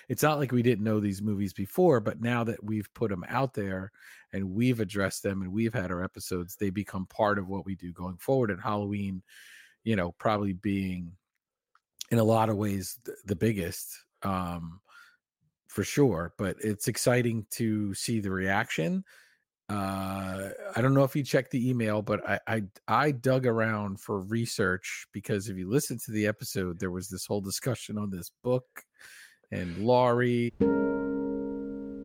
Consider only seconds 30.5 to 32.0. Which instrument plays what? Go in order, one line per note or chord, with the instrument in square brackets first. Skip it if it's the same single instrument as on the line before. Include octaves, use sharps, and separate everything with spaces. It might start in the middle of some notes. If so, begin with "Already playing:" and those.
[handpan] G#3 C#4 A#4